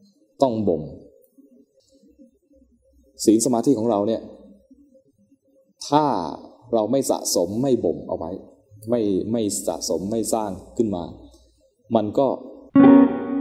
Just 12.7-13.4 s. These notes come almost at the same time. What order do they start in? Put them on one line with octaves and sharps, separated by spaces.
C#4 B3 G4 A#4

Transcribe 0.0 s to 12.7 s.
ต้องบ่มศีลสมาธิของเราเนี่ยถ้าเราไม่สะสมไม่บ่มเอาไว้ไม่ไม่สะสมไม่สร้างขึ้นมามันก็